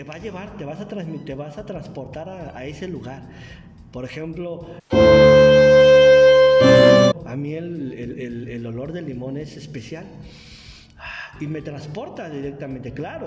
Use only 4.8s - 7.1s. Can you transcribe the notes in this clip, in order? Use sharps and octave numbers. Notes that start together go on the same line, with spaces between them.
D2 D3 A3 D4 C5
B2 G3 C4 D5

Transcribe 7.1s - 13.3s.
a mí el, el- olor del limón es especial y me transporta directamente, claro,